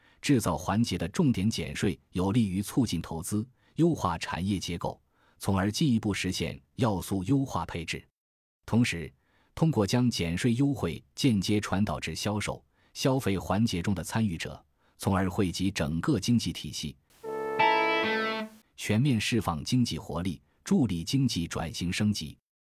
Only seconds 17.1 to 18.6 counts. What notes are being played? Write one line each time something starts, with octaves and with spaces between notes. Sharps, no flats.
C#2 A4
E4 A5 A#5
A3